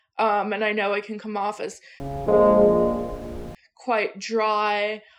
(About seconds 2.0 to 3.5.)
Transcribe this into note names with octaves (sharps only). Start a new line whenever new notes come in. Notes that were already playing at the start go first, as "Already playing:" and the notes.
Already playing: C#3
A#1 A#2 F3 G#3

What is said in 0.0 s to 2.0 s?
Um, and I know it can come off as